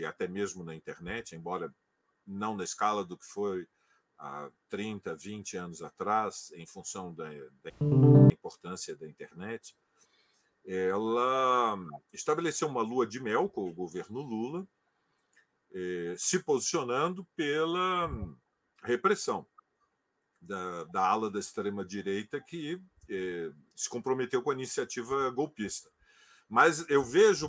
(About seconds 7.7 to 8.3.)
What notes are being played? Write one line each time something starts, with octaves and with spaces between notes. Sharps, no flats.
D3
C3
D3
G3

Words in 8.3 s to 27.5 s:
importância da internet, ela estabeleceu uma lua de mel com o governo Lula, eh, se posicionando pela repressão da, da ala da extrema-direita que eh, se comprometeu com a iniciativa golpista. Mas eu vejo,